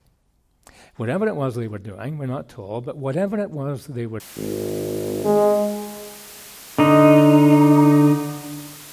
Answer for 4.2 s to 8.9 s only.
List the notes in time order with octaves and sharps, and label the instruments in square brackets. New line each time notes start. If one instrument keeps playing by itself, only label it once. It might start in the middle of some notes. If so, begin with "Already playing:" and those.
[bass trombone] G#1
G#3
[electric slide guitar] D3 D#4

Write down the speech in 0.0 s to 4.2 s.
Whatever it was they were doing, we're not told, but whatever it was they were